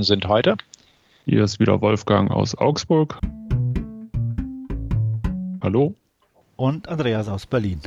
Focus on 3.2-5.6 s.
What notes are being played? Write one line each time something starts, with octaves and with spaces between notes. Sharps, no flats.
A3
B2
A3
A#2
C4
A1
A2
F#3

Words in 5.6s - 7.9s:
Hallo. Und Andreas aus Berlin.